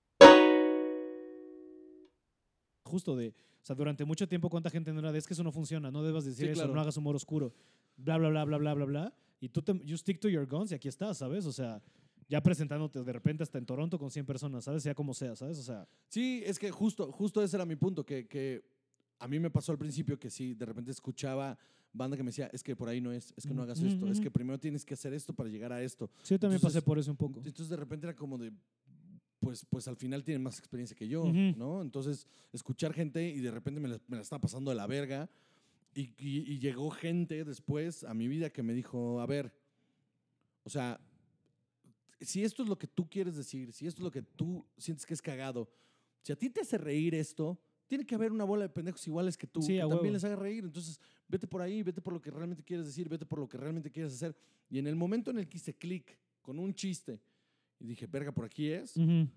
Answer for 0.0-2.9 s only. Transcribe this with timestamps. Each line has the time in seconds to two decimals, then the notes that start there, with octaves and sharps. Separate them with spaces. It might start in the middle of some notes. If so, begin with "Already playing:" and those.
0.21 D#4 F#4 B4 C#5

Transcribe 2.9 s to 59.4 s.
Justo de, o sea, durante mucho tiempo cuánta gente no era de, es que eso no funciona, no debas decir Sí, eso, claro. no hagas humor oscuro, bla, bla, bla, bla, bla, bla, bla. Y tú, te, you stick to your guns y aquí estás, ¿sabes? O sea, ya presentándote de repente hasta en Toronto con 100 personas, ¿sabes? Sea como sea, ¿sabes? O sea, Sí, es que justo, justo ese era mi punto, que, que a mí me pasó al principio que sí, de repente escuchaba banda que me decía, es que por ahí no es, es que no hagas Ujú, esto, es que primero tienes que hacer esto para llegar a esto. sí, yo también Entonces- pasé por eso un poco. Entonces de repente era como de, pues, pues al final tienen más experiencia que yo. ¿no? Entonces escuchar gente y de repente me la, me la estaba pasando de la verga y, y- y llegó gente después a mi vida que me dijo, a ver, o sea, si esto es lo que tú quieres decir, si esto es lo que tú sientes que es cagado, si a ti te hace reír esto, tiene que haber una bola de pendejos iguales que tú, Sí, que también huevo. les haga reír. Entonces, vete por ahí, vete por lo que realmente quieres decir, vete por lo que realmente quieres hacer. Y en el momento en el que hice clic con un chiste y dije, verga, por aquí es, Ujú.